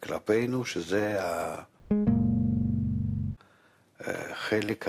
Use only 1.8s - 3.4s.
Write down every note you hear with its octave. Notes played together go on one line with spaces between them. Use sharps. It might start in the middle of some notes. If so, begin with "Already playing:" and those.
G#3
F#1 A#2 G#3 A#3